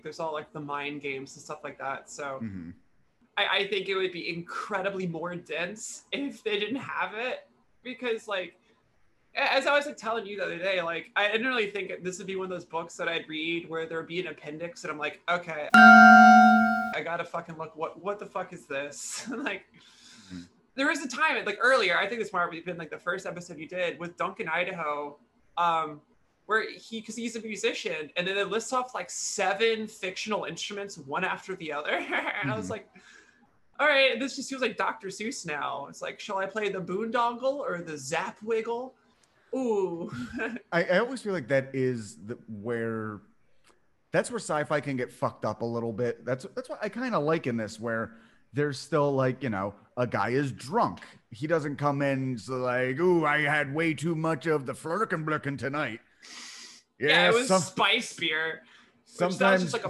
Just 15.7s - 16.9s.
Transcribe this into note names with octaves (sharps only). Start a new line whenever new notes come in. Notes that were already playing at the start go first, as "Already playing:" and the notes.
A3 A#3 F#5 F6 G6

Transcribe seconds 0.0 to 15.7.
There's all like the mind games and stuff like that. So Mhm. I, I think it would be incredibly more dense if they didn't have it because like as I was like telling you the other day, like I didn't really think this would be one of those books that I'd read where there'd be an appendix and I'm like, okay,